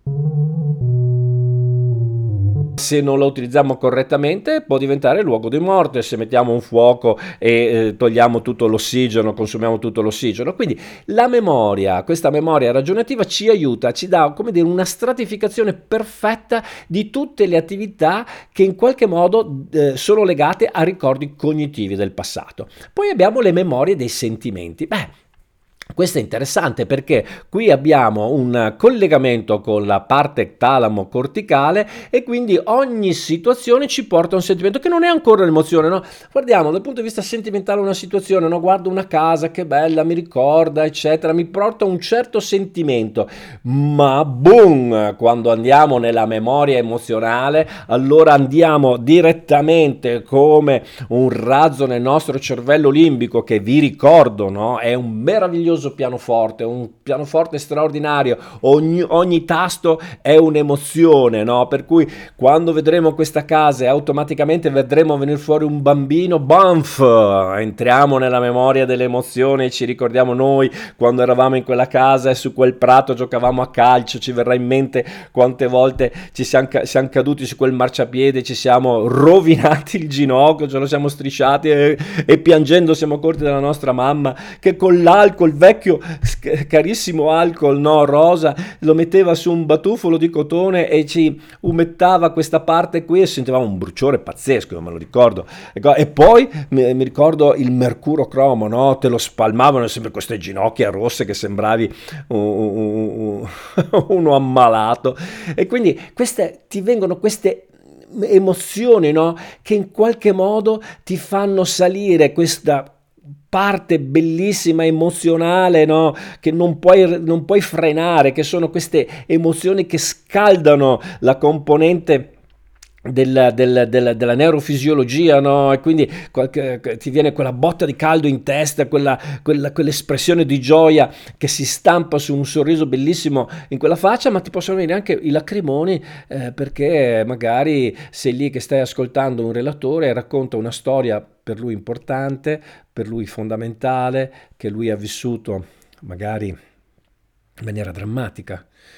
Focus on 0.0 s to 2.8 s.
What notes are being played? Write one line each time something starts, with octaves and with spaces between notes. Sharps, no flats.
C#3
D3
D#3
D3
D#3
E3
D3
B2
A#2
G#2
G2
G#2
D3